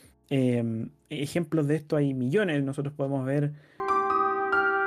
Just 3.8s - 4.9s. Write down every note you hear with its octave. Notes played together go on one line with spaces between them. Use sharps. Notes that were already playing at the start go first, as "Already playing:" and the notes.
Already playing: G4 C6
D6
D#6
F6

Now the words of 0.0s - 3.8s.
eh, ejemplos de esto hay millones. Nosotros podemos ver